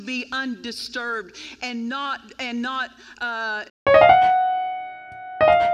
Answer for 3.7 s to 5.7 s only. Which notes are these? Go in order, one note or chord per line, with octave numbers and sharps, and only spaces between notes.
C#5
D#5
F5
F#5
D#5
F5